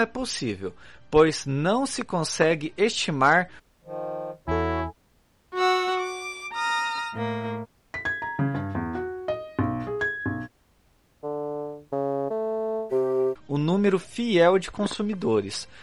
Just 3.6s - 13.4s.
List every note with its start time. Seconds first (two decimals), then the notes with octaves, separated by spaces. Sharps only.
3.84 D#3 F3
4.48 E2 E4 F#4 A4 C#5 G#5
5.54 F#4 F#5 E6
5.98 D6
6.53 A#5 D#6 F6
7.13 A2 A#3
7.94 B6
8.05 G#6
8.22 A#5
8.39 C#3
8.54 G2
8.75 E2
8.95 F#4
9.28 D#5
9.59 B1
9.87 G#4
10.01 G#6
10.26 B1
11.23 D3
11.92 C#3
12.30 A3
12.91 C3 G4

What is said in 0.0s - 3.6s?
possível, pois não se consegue estimar